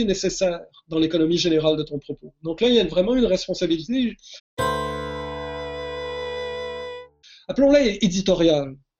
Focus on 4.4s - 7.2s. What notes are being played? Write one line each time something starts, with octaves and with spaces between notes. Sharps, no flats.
D2 B4 C5 B5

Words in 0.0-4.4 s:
est nécessaire dans l'économie générale de ton propos? Donc là, il y a vraiment une responsabilité,